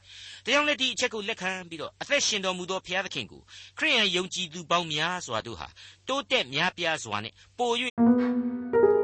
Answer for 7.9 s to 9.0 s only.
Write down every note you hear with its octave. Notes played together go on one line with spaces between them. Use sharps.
A#3
B3
A#4
G#4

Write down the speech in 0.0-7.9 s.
တရားလက်ဒီအချက်ကိုလက်ခံပြီးတော့အသက်ရှင်တော်မူသောဘုရားသခင်ကိုခရိယန်ယုံကြည်သူပေါင်းများစွာတို့ဟာတိုးတက်များပြားစွာနဲ့ပို၍